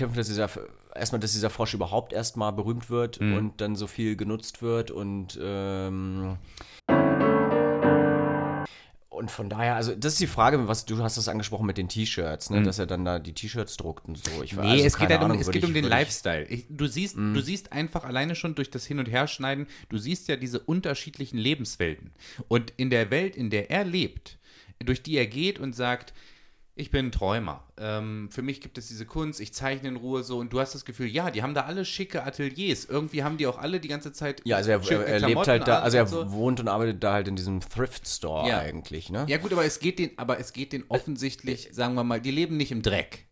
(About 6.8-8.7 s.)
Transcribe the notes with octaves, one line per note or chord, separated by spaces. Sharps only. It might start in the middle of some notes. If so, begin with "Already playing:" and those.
G1 F2 D3 C#4 E4
A3 C#4
A#3 D4
G1 F2 D3 A#3 D4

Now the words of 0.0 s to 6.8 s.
kämpfen, dass dieser erstmal, dass dieser Frosch überhaupt erstmal berühmt wird Mhm. und dann so viel genutzt wird und ähm,